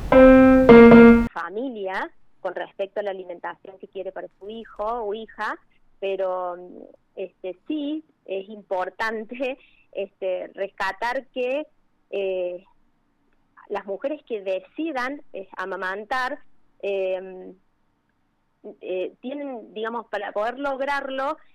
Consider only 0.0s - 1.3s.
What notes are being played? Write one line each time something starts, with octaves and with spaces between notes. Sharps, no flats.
C4
A#3
A#3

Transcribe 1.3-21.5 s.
familia con respecto a la alimentación que quiere para su hijo o hija, pero este sí es importante este rescatar que eh, las mujeres que decidan amamantar eh, eh, tienen, digamos, para poder lograrlo,